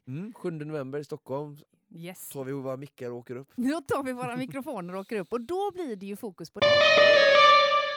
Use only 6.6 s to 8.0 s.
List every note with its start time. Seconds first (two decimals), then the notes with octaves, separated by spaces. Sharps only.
6.62 D5
6.81 D#5
6.98 D5
7.16 C#5
7.35 D5